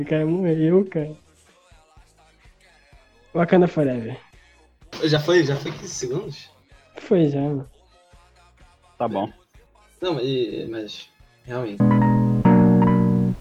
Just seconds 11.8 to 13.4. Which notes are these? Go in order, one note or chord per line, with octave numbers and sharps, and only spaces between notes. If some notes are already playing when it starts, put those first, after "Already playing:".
Already playing: B2 G#3 B3 D4
B5
A#5
B2 F#3 A#3 D4 A#5
A#5
B5